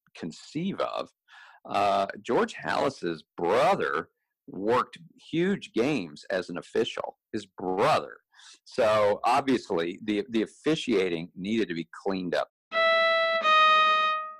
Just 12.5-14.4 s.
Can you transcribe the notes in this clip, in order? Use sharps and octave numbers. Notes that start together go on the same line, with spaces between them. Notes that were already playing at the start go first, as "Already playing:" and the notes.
E5
D#5